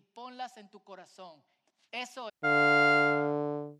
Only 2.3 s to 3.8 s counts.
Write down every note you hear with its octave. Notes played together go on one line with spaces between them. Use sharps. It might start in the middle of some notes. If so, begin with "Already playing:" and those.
D3 F5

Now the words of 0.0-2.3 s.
ponlas en tu corazón. Eso